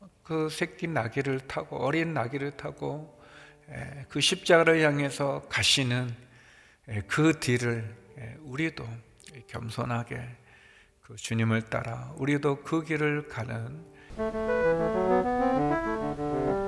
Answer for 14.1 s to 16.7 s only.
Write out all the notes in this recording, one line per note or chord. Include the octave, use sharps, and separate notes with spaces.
A3
A3
B4
E3
A3
F#3
B3
B3
C4
D3
E4
A3
D3
D3
C3
G3